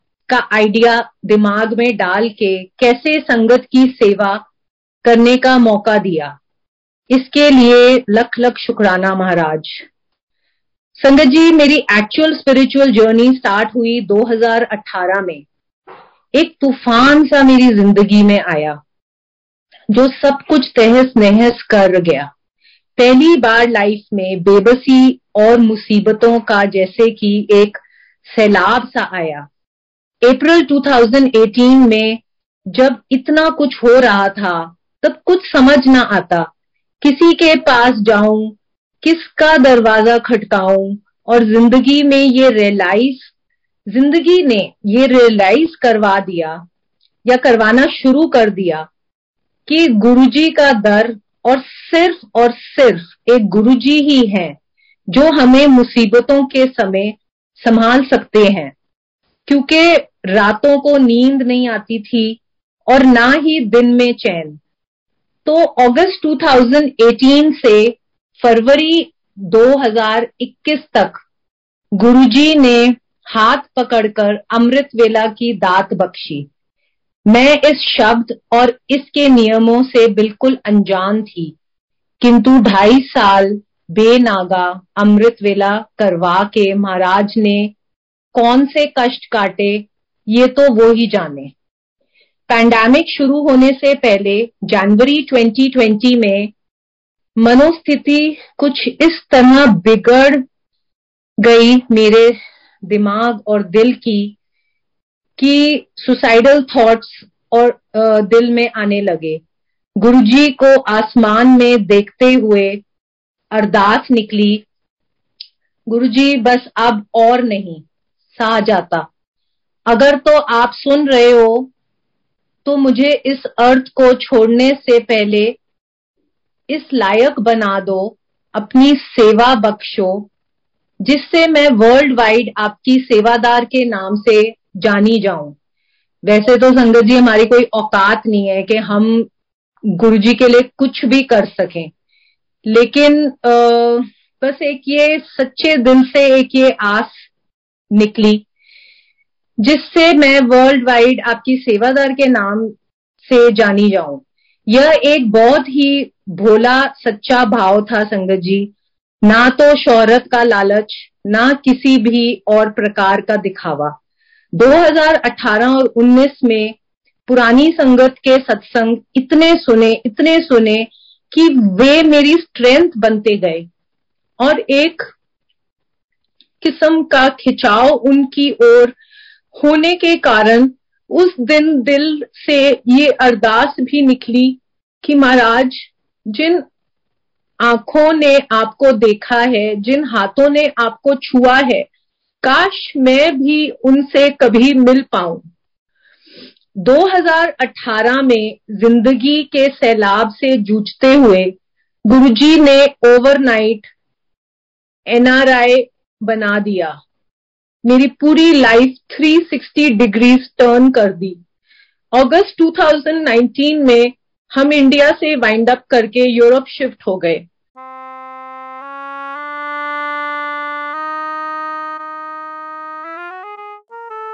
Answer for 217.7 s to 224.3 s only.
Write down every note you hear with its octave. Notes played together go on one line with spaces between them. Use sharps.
C4
C#4
D4
D#4
D#4
E4
F4
F#4
G#4
G#4
A#4
A4